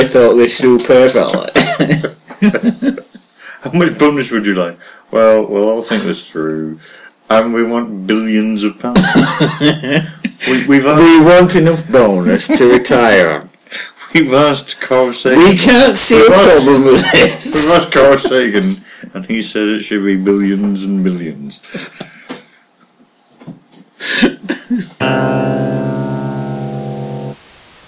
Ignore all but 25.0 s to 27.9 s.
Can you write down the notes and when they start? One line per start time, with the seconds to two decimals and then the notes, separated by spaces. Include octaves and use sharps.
25.01 C#2 C3